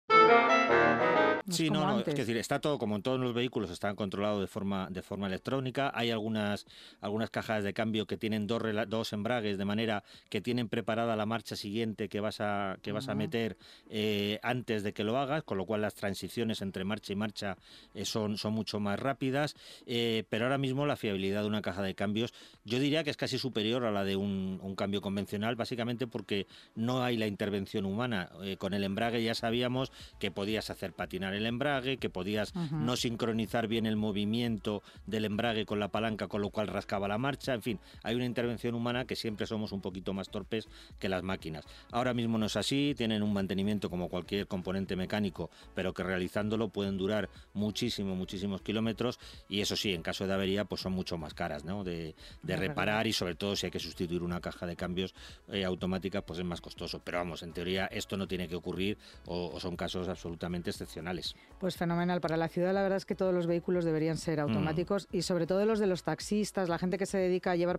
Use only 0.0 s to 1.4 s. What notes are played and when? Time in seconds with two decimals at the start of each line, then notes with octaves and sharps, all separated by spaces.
0.10 D#2 A2 E3 A4
0.27 C3 A#3
0.49 A#3 C4 E5
0.69 D#2 A#2
0.99 E3 F#3 B3 D#4
1.15 A2 C#4 D#4 G#4 D#5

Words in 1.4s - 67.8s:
sí, no, no, es decir, está todo como en todos los vehículos, está controlado de forma de forma electrónica. Hay algunas algunas cajas de cambio que tienen dos, dos embragues de manera que tienen preparada la marcha siguiente que vas a que vas a meter eh, antes de que lo hagas con lo cual las transiciones entre marcha y marcha eh, son, son mucho más rápidas, eh, pero ahora mismo la fiabilidad de una caja de cambios yo diría que es casi superior a la de un, cambio convencional, básicamente porque no hay la intervención humana. Eh, con el embrague ya sabíamos que podías hacer patinar el embrague, que podías no sincronizar bien el movimiento del embrague con la palanca, con lo cual rascaba la marcha, en fin, hay una intervención humana que siempre somos un poquito más torpes que las máquinas. Ahora mismo no es así, tienen un mantenimiento como cualquier componente mecánico pero que realizándolo pueden durar muchísimo, muchísimos kilómetros y eso sí, en caso de avería, pues son mucho más caras ¿no? de, reparar y sobre todo si hay que sustituir una caja de cambios eh, automática, pues es más costoso. Pero vamos, en teoría esto no tiene que ocurrir o, son casos absolutamente excepcionales. Pues fenomenal. Para la ciudad la verdad es que todos los vehículos deberían ser mm. automáticos y sobre todo los de los taxistas, la gente que se dedica a llevar